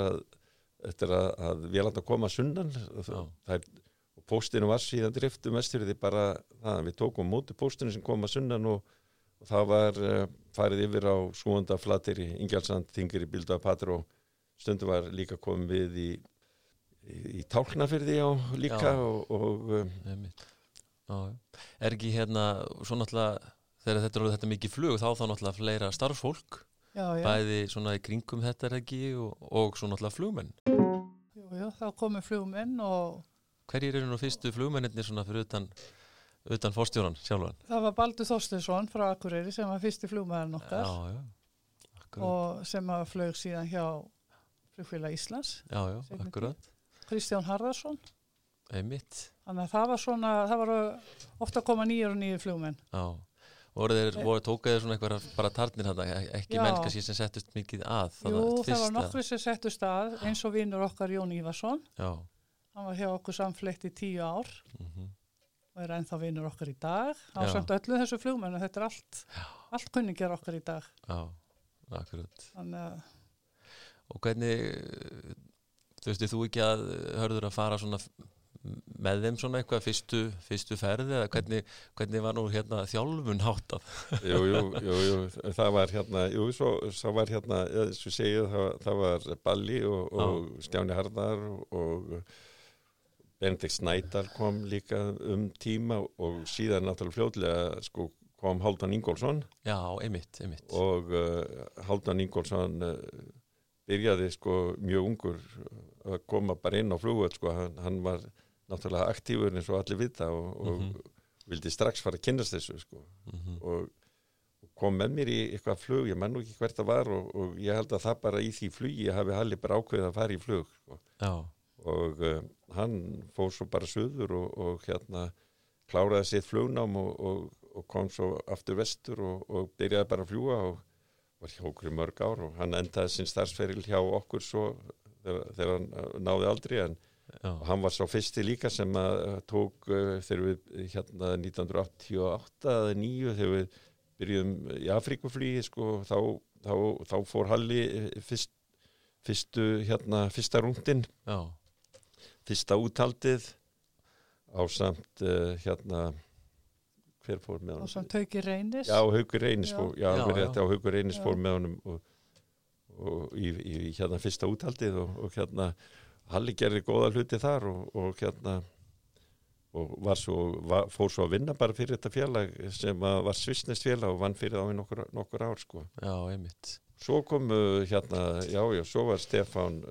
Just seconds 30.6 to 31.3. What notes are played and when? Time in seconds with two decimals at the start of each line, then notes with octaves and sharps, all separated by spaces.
30.66 C4
30.72 G#3
30.78 F#3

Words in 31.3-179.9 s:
Jú, jú, þá komu flugmenn og Hverjir eru nú fyrstu flugmennir svona fyrir utan, utan fórstjóran sjálfan? það var Baldur Þorstinsson frá Akureyri sem var fyrsti flugmæðan okkar Já, já, og sem að flög síðan hjá flugfélag Íslands Já, já, akkurat. Kristján Harðarsson Einmitt, þannig að það var svona, það var ofta að koma nýjur og nýjur flugmenn. Já. Voru þeir, voru tókaði svona eitthvað bara tarnir hann, ekki Já. menn kannski sem settust mikið að Jú, það var nokkru sem settu stað eins og vinnur okkar Jón Ívarsson. Já, hann var hjá okkur samfleytt í tíu ár. Mhm, og er ennþá vinnur okkar í dag. Á Já. samt öllu þessu flugmennu, þetta er allt allt kunningjar okkar í dag. Já, akkurat. Þannig að Og hvernig þú veist, þú ekki að hörður að fara svona með þeim svona eitthvað fyrstu, fyrstu ferði eða hvernig, hvernig var nú hérna þjálfun háttað? jú, jú, jú, jú, það var hérna jú, svo, svo var hérna, eins og segið það, það var Balli og, og Stjáni Harðar og Benedikt Snædal kom líka um tíma og síðan náttúrulega fljóðlega sko kom Háldan Ingólfsson. Já, einmitt, einmitt. Og uh, Háldan Ingólfsson uh, byrjaði sko mjög ungur að koma bara inn á flugvöld sko, hann, hann var náttúrulega aktífur eins og allir vita og, og vildi strax fara að kynast þessu sko. Og, og kom með mér í eitthvað flug, ég man nú ekki hvert það var og, og ég held að það bara í því flugi hafi Halli bara ákveðið að fara í flug sko. Og uh, hann fór svo bara söður og, og hérna kláraði sitt flugnám og, og, og kom svo aftur vestur og, og byrjaði bara að fljúa og var hjá okkur í mörg ár og hann endaði sinn starfsferil hjá okkur svo þegar, þegar hann uh, náði aldrei en hann var svo fyrsti líka sem að tók uh, þegar við hérna 1988 eða 9 þegar við byrjuðum í Afríkuflýi sko þá, þá, þá fór Halli fyrst, fyrstu hérna fyrsta rúndin já, fyrsta úthaldið á samt uh, hérna hver fór með honum? sem Tauki Reynis Já, Haukur Reynis Já. fór, já, Já, já. rétt, já, Haukur Reynis fór með honum og, og í, í, í hérna fyrsta úthaldið og, og hérna Halli gerði góða hluti þar og, og hérna og var svo, var, fór svo að vinna bara fyrir þetta félag sem að var svisnest félag og vann fyrir þá í nokkur, nokkur ár sko. já, einmitt Svo komu hérna, já, já, svo var Stefán